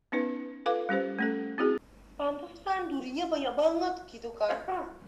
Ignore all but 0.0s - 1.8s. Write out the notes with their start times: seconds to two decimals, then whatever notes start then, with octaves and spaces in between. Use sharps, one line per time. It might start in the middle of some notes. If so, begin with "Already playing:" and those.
0.12 B3 C#4 D#4 B4
0.66 F4 A4 B4 F5 D6
0.89 G3 C#4 G4 C5
1.19 A3 C#4 A4
1.58 C4 E4 F#4 G#4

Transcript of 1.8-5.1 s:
pantesan durinya banyak banget gitu kan.